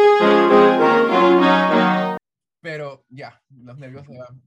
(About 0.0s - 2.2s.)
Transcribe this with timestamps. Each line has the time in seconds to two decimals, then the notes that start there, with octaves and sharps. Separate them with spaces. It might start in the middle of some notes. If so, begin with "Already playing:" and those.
Already playing: G#4
0.20 F3 G#3 C#4
0.50 F3 G#3 C4 G#4
0.80 D#3 A#3 C#4 A#4
1.10 F#3 C#4 F4
1.41 F#3 C#4 D#4
1.71 D#3 F#3 A#3 D#4